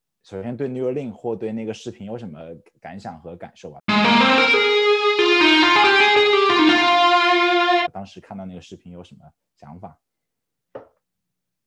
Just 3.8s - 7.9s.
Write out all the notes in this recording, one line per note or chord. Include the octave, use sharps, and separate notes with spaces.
G#3
A#3
C4
A#4
G#4
F4
D#4
F4
G#4
G4
G#4
G#4
G4
F4
D#4
F4